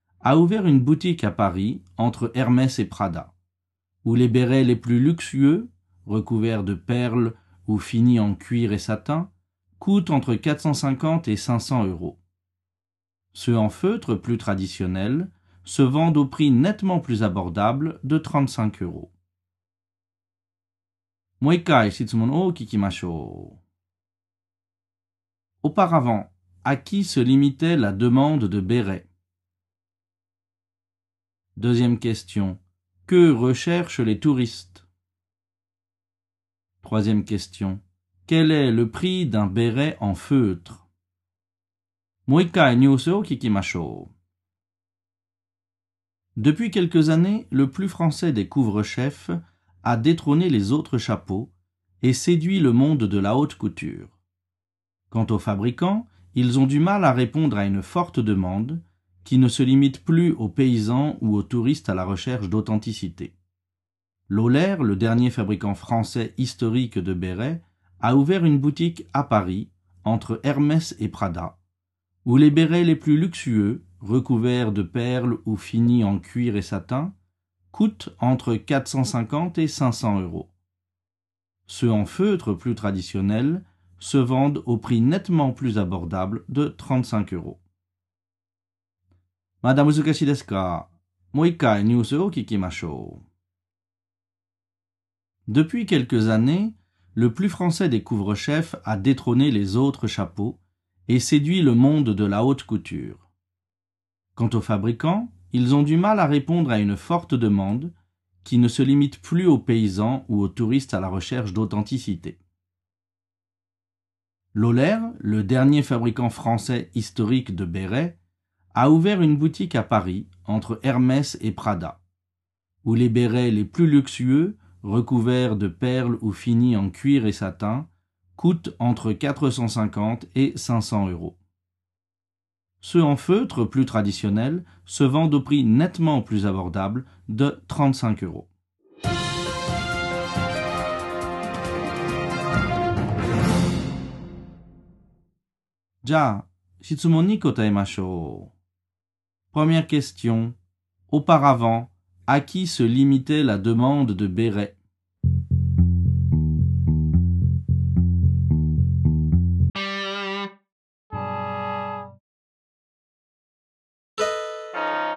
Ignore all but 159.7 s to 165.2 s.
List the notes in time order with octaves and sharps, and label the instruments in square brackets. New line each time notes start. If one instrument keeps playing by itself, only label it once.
[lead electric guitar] G3
[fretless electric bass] G2 B2 F#3 [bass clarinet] G3 [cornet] G#4 [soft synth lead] A5
[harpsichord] A4 B4 D#5
[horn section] F3 C#4 D#4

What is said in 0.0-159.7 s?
a ouvert une boutique à Paris entre Hermès et Prada, où les bérets les plus luxueux, recouverts de perles ou finis en cuir et satin, coûtent entre 450 et 500 euros. Ceux en feutre plus traditionnels se vendent au prix nettement plus abordable de 35 euros. もう一回質問を聞きましょう。Auparavant, à qui se limitait la demande de Béret? Deuxième question. Que recherchent les touristes? Troisième question. Quel est le prix d'un béret en feutre? Depuis quelques années, le plus français des couvre-chefs a détrôné les autres chapeaux et séduit le monde de la haute couture. Quant aux fabricants, ils ont du mal à répondre à une forte demande qui ne se limite plus aux paysans ou aux touristes à la recherche d'authenticité. Loller, le dernier fabricant français historique de bérets, a ouvert une boutique à Paris, entre Hermès et Prada, où les bérets les plus luxueux, recouverts de perles ou finis en cuir et satin, coûtent entre 450 et 500 euros. Ceux en feutre plus traditionnels se vendent au prix nettement plus abordable de 35 euros. まだ難しいですかもう一回ニュースを聞きましょう。Depuis quelques années, le plus français des couvre-chefs a détrôné les autres chapeaux et séduit le monde de la haute couture. Quant aux fabricants, ils ont du mal à répondre à une forte demande qui ne se limite plus aux paysans ou aux touristes à la recherche d'authenticité. Loller, le dernier fabricant français historique de bérets, a ouvert une boutique à Paris entre Hermès et Prada, où les bérets les plus luxueux, recouverts de perles ou finis en cuir et satin, coûtent entre 450 et 500 euros. Ceux en feutre plus traditionnels se vendent au prix nettement plus abordable de 35 euros. じゃあ、質問に答えましょう。Première question. Auparavant, à qui se limitait la demande de béret